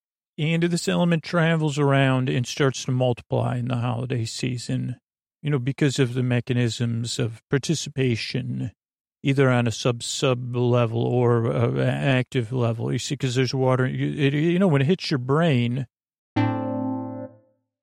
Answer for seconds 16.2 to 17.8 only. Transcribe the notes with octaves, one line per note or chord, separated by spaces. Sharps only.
A2 C4 D4